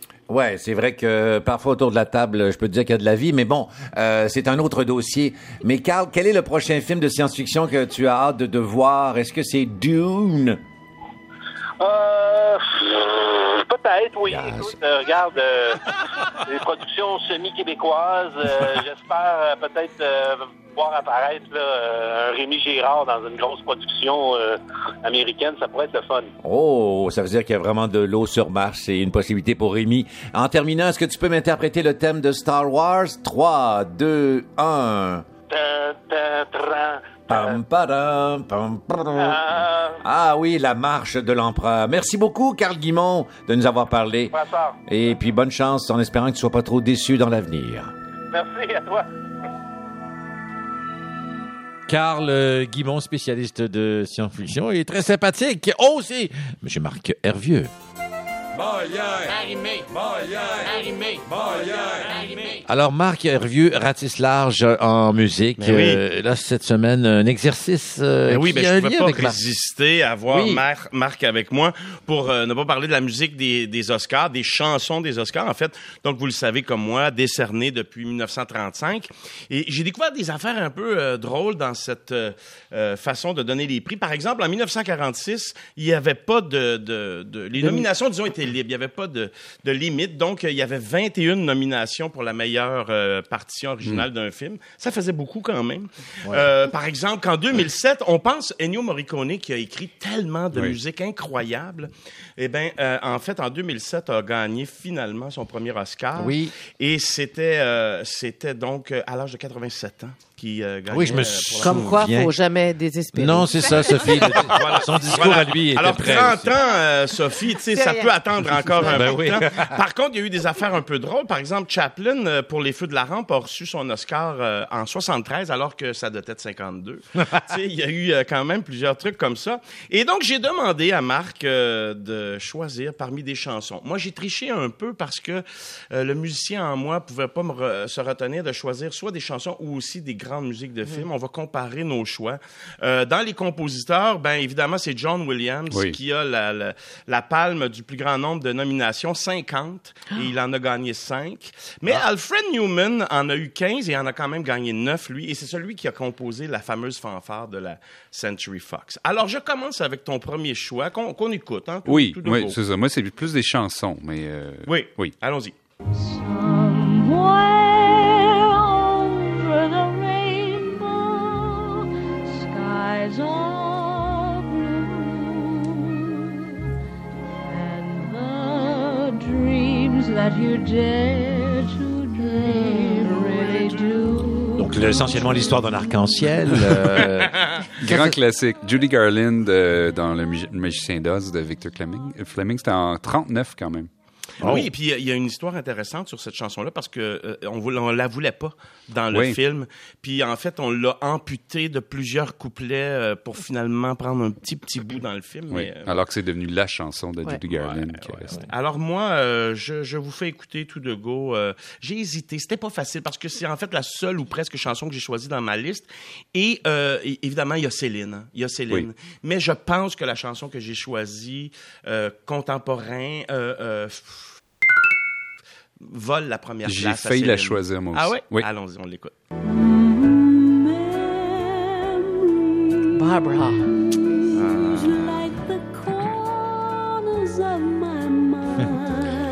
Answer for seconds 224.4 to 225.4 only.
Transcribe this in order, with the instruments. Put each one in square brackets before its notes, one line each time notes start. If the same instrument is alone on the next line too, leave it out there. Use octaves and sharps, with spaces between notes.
[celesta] C7
F#6
F6
E7
C#7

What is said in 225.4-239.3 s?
vole la première J'ai place. à failli la choisir, moi Ah aussi. ouais? Oui. Allons-y, on l'écoute. Barbara. Like the corners of my mind.